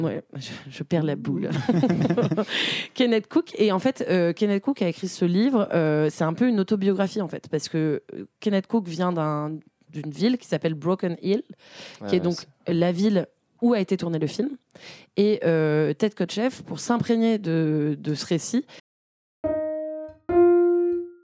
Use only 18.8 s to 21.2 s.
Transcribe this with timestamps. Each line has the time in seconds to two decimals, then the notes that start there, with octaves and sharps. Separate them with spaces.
19.44 D#4
20.29 F4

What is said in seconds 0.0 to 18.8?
Ouais, je, je perds la boule. Kenneth Cook. Et en fait, euh, Kenneth Cook a écrit ce livre. euh, c'est un peu une autobiographie, en fait, parce que euh, Kenneth Cook vient d'un- d'une ville qui s'appelle Broken Hill, qui est donc la ville où a été tourné le film. Et euh, Ted Kotcheff, pour s'imprégner de, de ce récit,